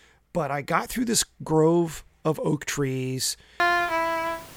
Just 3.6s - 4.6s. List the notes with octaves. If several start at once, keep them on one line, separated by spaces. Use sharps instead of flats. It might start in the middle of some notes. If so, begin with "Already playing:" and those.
Already playing: F4
E4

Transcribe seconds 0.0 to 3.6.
But I got through this grove of oak trees,